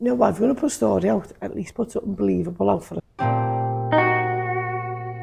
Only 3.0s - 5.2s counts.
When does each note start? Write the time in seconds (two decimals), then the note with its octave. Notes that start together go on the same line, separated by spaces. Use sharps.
3.19 A#2 A3 C4 G4
3.92 D#4
3.98 F#4